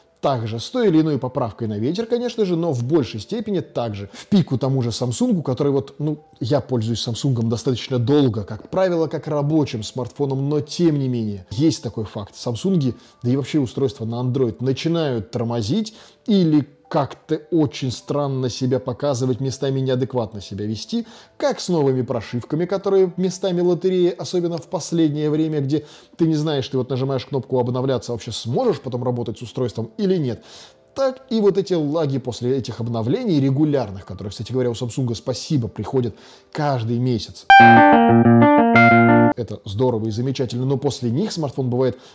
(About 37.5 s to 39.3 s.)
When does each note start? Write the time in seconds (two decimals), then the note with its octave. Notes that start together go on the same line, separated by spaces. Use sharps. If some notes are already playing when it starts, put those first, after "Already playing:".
Already playing: G5
37.60 A#2
37.77 D4
37.93 A#3
38.09 A#2
38.25 A#2
38.42 D4
38.58 A#3
38.75 A#2 F5
38.91 A#2
39.09 D4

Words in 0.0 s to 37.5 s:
также с той или иной поправкой на ветер, конечно же, но в большей степени также в пику тому же Samsung, который вот, ну, я пользуюсь Samsung достаточно долго, как правило, как рабочим смартфоном, но тем не менее, есть такой факт. Samsung, да и вообще устройства на Android начинают тормозить или как-то очень странно себя показывать, местами неадекватно себя вести, как с новыми прошивками, которые местами лотереи, особенно в последнее время, где ты не знаешь, ты вот нажимаешь кнопку обновляться, вообще сможешь потом работать с устройством или нет. Так и вот эти лаги после этих обновлений регулярных, которые, кстати говоря, у Samsung спасибо, приходят каждый месяц.